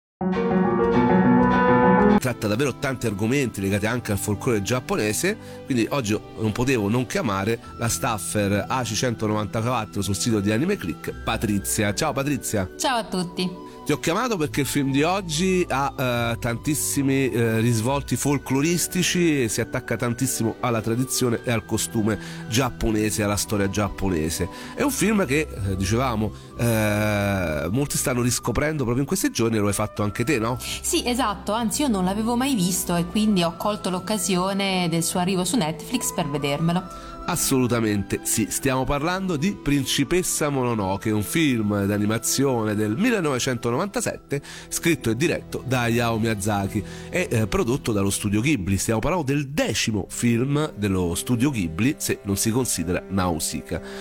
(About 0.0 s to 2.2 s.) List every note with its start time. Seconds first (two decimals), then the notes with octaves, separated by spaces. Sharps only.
0.21 F#3
0.36 A#3
0.51 F#3
0.64 A#2
0.79 A#3
0.94 B2
1.09 F#3
1.25 B2
1.39 B3
1.53 B3
1.68 B2
1.83 F#3
1.98 G#3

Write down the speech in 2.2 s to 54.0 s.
tratta davvero tanti argomenti legati anche al folklore giapponese, quindi oggi non potevo non chiamare la staffer AC194 sul sito di Anime Click, Patrizia. Ciao Patrizia. Ciao a tutti. Ti ho chiamato perché il film di oggi ha eh, tantissimi eh, risvolti folcloristici e si attacca tantissimo alla tradizione e al costume giapponese, alla storia giapponese. È un film che, eh, dicevamo, eh, molti stanno riscoprendo proprio in questi giorni, lo hai fatto anche te, no? Sì, esatto, anzi io non l'avevo mai visto e quindi ho colto l'occasione del suo arrivo su Netflix per vedermelo. Assolutamente sì, stiamo parlando di Principessa Mononoke, un film d'animazione del 1997 scritto e diretto da Hayao Miyazaki e eh, prodotto dallo studio Ghibli. Stiamo parlando del decimo film dello studio Ghibli, se non si considera Nausicaa.